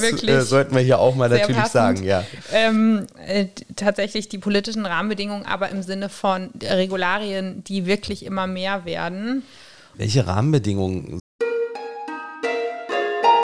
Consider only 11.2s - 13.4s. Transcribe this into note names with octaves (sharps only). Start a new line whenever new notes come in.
A#4
G#5
D#4
A#4 E5 F5
F4 G#4 C#5 F5
A#4 E5 G#5 A#5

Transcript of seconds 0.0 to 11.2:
äh, sollten wir hier auch mal natürlich passend. sagen, ja. Ähm, äh, tatsächlich die politischen Rahmenbedingungen, aber im Sinne von Regularien, die wirklich immer mehr werden. Welche Rahmenbedingungen